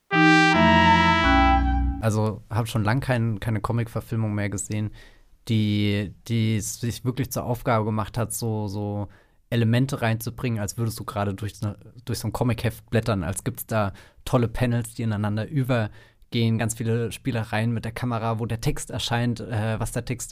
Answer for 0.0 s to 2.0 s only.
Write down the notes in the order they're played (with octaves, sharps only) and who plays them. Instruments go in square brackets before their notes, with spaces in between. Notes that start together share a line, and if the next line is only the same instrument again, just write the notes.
[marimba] E3 D#4 [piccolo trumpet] G4
[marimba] F2 A3 E5 [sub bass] F3 [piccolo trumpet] E4 [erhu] A#5
[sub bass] B1 [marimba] C#4 F#6 [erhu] G5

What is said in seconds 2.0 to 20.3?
Also habe schon lange kein, keine Comic-Verfilmung mehr gesehen, die, die sich wirklich zur Aufgabe gemacht hat, so, so Elemente reinzubringen, als würdest du gerade durch, durch so ein Comic-Heft blättern, als gibt es da tolle Panels, die ineinander übergehen, ganz viele Spielereien mit der Kamera, wo der Text erscheint, äh, was der Text